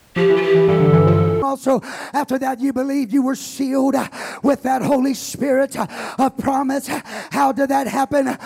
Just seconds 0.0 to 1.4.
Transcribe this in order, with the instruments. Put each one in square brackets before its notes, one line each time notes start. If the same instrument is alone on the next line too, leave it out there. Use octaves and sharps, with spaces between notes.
[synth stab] F3 [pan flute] G4
[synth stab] E3
[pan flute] F4
G4
[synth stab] E3
[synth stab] G2 [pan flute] A4
[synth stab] D3
E3
F3